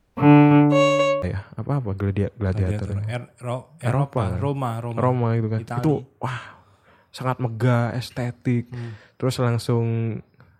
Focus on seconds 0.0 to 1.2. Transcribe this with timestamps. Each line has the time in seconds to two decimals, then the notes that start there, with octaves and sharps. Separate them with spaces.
0.19 D3
0.71 C#5